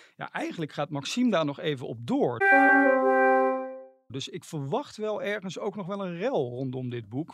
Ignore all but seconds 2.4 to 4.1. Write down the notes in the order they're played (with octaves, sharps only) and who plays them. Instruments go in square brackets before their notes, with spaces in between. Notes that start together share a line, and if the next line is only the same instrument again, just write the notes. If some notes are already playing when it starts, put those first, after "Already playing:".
Already playing: [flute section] G4
[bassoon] C#4
C#4
C4
[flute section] G4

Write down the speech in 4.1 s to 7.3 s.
Dus ik verwacht wel ergens ook nog wel een rel rondom dit boek.